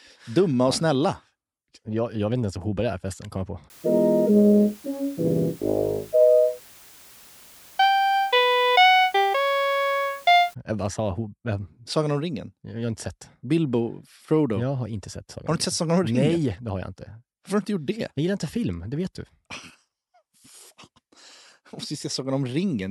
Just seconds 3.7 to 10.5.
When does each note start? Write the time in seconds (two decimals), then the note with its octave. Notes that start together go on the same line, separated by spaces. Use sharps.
3.84 E3 G#3 B3 F4 A#4 D#5
4.28 B1 G#3
4.85 C#4
5.18 E2 G2 A#2 C#3 E3
5.61 G#1
6.14 B4 D#5
7.79 G5
8.33 B4
8.77 F#5
9.14 G4
9.34 C#5
10.27 F5